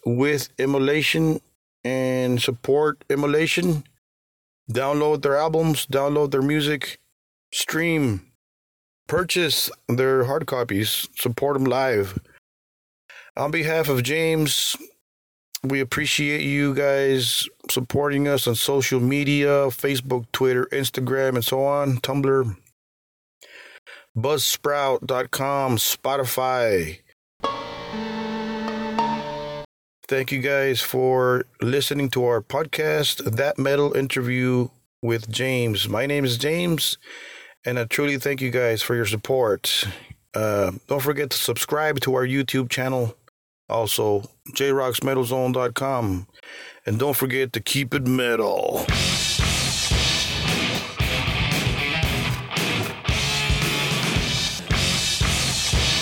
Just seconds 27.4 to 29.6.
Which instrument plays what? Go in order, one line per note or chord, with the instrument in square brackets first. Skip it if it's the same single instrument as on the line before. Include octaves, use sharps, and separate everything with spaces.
[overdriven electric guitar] D4 A#4 [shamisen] C#5
[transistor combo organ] A3
[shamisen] D#5
[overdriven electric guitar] D3 D4 [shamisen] A#5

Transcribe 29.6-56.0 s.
Thank you guys for listening to our podcast, That Metal Interview with James. My name is James. And I truly thank you guys for your support. Uh, don't forget to subscribe to our YouTube channel. Also, jrocksmetalzone.com. And don't forget to keep it metal.